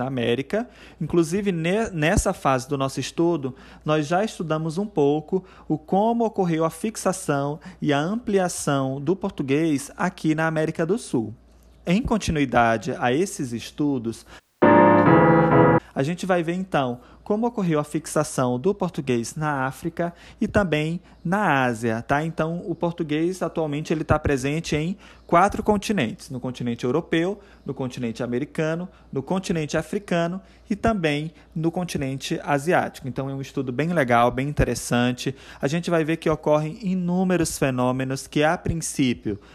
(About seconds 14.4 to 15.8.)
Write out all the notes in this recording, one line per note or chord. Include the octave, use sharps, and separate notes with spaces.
G#2 F3 A#3 D4
D2 C#3 E3
E1 D2 C#3 E3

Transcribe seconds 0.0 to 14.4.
na América. Inclusive, nessa fase do nosso estudo, nós já estudamos um pouco o como ocorreu a fixação e a ampliação do português aqui na América do Sul. Em continuidade a esses estudos,